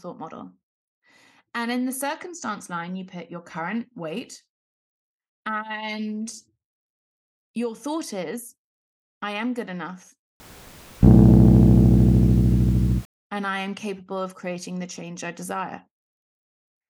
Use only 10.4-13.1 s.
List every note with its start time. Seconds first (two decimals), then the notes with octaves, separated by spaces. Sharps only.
11.03 B1 A2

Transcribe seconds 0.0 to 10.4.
thought model. And in the circumstance line, you put your current weight and your thought is, I am good enough